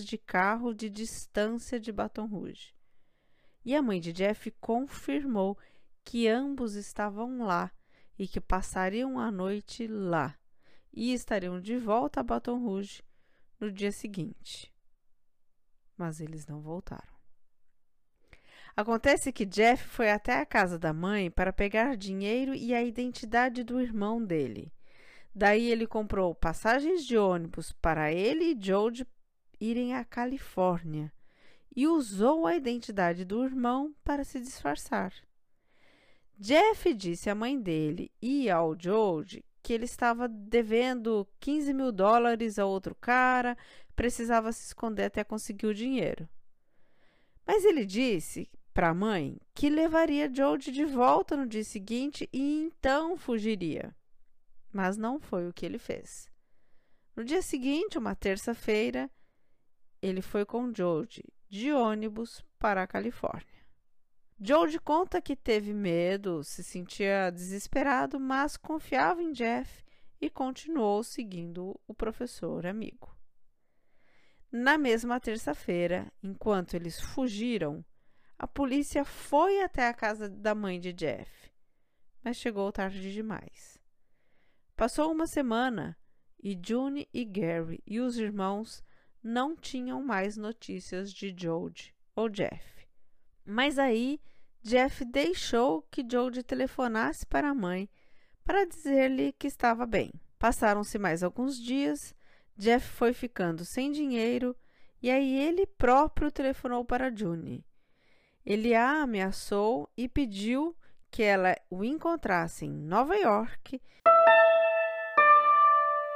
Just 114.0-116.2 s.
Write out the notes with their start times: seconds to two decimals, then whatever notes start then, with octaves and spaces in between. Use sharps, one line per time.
114.06 E5
114.27 A5
115.17 D5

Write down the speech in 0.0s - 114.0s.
de carro de distância de Baton Rouge. E a mãe de Jeff confirmou que ambos estavam lá e que passariam a noite lá e estariam de volta a Baton Rouge no dia seguinte. Mas eles não voltaram. Acontece que Jeff foi até a casa da mãe para pegar dinheiro e a identidade do irmão dele. Daí ele comprou passagens de ônibus para ele e George irem à Califórnia e usou a identidade do irmão para se disfarçar. Jeff disse à mãe dele e ao George que ele estava devendo 15 mil dólares a outro cara, precisava se esconder até conseguir o dinheiro. Mas ele disse para a mãe que levaria George de volta no dia seguinte e então fugiria. Mas não foi o que ele fez. No dia seguinte, uma terça-feira, ele foi com George de ônibus para a Califórnia. George conta que teve medo, se sentia desesperado, mas confiava em Jeff e continuou seguindo o professor amigo. Na mesma terça-feira, enquanto eles fugiram, a polícia foi até a casa da mãe de Jeff, mas chegou tarde demais. Passou uma semana e June e Gary e os irmãos não tinham mais notícias de Jode ou Jeff. Mas aí Jeff deixou que Jode telefonasse para a mãe para dizer-lhe que estava bem. Passaram-se mais alguns dias, Jeff foi ficando sem dinheiro e aí ele próprio telefonou para June. Ele a ameaçou e pediu que ela o encontrasse em Nova York